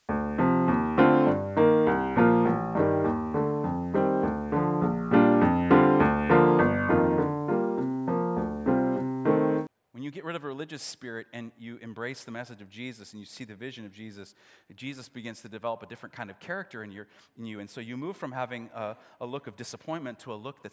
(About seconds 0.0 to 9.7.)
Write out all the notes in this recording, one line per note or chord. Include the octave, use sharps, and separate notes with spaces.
D2
C3 F3
D#2
D3 A3 C4 F4
G2
D#3 A#3
C2
A#2 F3 A#3 F4
A1
G2 D#3 G3
D#2
D3 A3
F2
D#3 G3 C4
D2
D3 F3
A#1
A#2 G3 D4 F4
F2
D3 G3 C4 F4
D2
D3 F3 A#3 F4
G1
F2 D#3 A#3 F4
D3
G3 A#3 F4
C3
F3 A#3
D2
C3 G3 C4 F4
C3
D#3 A3 C4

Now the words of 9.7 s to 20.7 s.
When you get rid of a religious spirit and you embrace the message of Jesus and you see the vision of Jesus, Jesus begins to develop a different kind of character in, your, in you. And so you move from having a, a look of disappointment to a look that